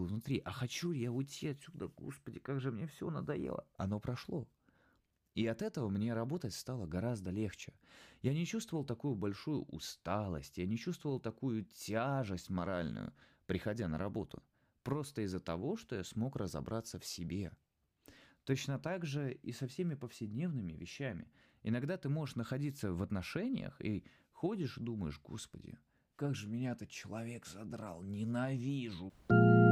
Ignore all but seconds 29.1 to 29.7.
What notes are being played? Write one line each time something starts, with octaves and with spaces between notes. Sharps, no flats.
A#2 F3 G#3 F5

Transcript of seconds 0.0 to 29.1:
внутри, а хочу я уйти отсюда, господи, как же мне все надоело, оно прошло. И от этого мне работать стало гораздо легче. Я не чувствовал такую большую усталость, я не чувствовал такую тяжесть моральную, приходя на работу. Просто из-за того, что я смог разобраться в себе– Точно так же и со всеми повседневными вещами. Иногда ты можешь находиться в отношениях и ходишь и думаешь, господи, как же меня этот человек задрал, ненавижу,